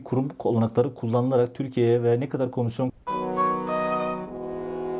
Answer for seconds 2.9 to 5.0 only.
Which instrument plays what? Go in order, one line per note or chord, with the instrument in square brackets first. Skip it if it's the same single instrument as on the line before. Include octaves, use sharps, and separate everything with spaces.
[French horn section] D#3 F#3 B3 [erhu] B4
[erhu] C#5
D#5
[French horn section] G#2 E3 G#3 B3 F#4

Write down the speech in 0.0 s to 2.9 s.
kurum olanakları kullanılarak Türkiye'ye ve ne kadar komisyon